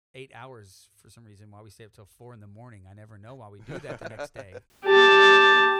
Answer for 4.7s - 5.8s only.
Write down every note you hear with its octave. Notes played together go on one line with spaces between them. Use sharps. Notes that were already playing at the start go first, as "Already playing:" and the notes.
G4 A5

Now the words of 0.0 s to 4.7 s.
eight hours for some reason why we stay up till four in the morning. I never know why we do that the next day.